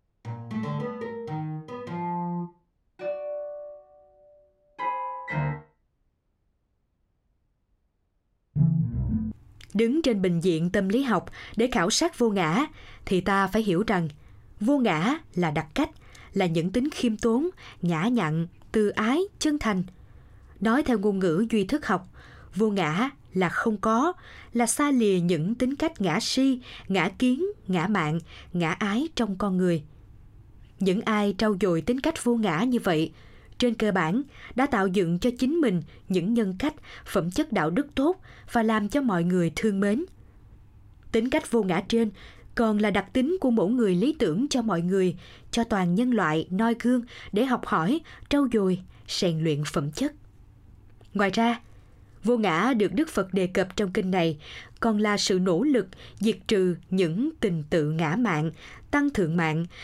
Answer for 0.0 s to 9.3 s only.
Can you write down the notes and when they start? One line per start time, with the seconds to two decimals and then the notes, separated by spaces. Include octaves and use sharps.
0.25 A#2
0.51 A3
0.63 D3
0.80 B3
1.01 A#4
1.27 D#3
1.68 B3
1.87 F3
2.99 F#4 D5
4.78 G#4 C5 B5
5.28 D2 A3 A#3 C5 A#6 B6
8.56 C#3 E3 B3
8.80 A#2
8.92 B1 G2
9.07 F1 A3 B3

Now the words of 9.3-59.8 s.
Đứng trên bình diện tâm lý học để khảo sát vô ngã thì ta phải hiểu rằng vô ngã là đặc cách, là những tính khiêm tốn, nhã nhặn, từ ái, chân thành. Nói theo ngôn ngữ duy thức học, vô ngã là không có, là xa lìa những tính cách ngã si, ngã kiến, ngã mạng, ngã ái trong con người– những ai trau dồi tính cách vô ngã như vậy trên cơ bản đã tạo dựng cho chính mình những nhân cách phẩm chất đạo đức tốt và làm cho mọi người thương mến tính cách vô ngã trên còn là đặc tính của mỗi người lý tưởng cho mọi người cho toàn nhân loại noi gương để học hỏi trau dồi rèn luyện phẩm chất ngoài ra vô ngã được đức phật đề cập trong kinh này còn là sự nỗ lực diệt trừ những tình tự ngã mạng tăng thượng mạng,